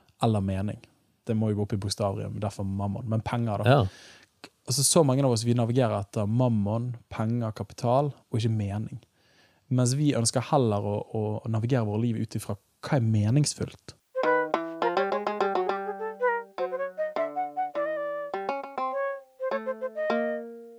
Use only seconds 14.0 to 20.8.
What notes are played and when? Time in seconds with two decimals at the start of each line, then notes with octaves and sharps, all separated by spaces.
14.15 C5
14.23 D#3 B4
14.54 E3
14.82 F3 A#4
14.97 G3 C#5
15.11 G#3 C#5
15.26 G#3 G#4
15.40 G3 G#4
15.55 F#3 F#4
15.65 G#4
15.69 G3 G4
15.86 G#4
15.99 A4
16.20 B4
16.28 A#4
16.58 F#3 C5
16.71 C5
16.78 C#5
16.98 D#5
17.16 D3 E5
17.36 F#5
17.56 F#5
17.75 E3 D5
17.86 D#5
17.97 D5
18.34 G3
18.49 C#4
18.63 C#4
18.78 C4
18.92 C#5
19.40 C5
19.51 A3 C#5
19.66 C5
19.81 C5
19.95 D#5
20.10 A#3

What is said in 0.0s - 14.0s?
eller mening. Det må jo gå opp i bokstavrim, derfor mammon. Men penger, da. ja. Altså, så mange av oss vi navigerer etter mammon, penger, kapital, og ikke mening. Mens vi ønsker heller å, å navigere våre liv ut ifra hva er meningsfullt.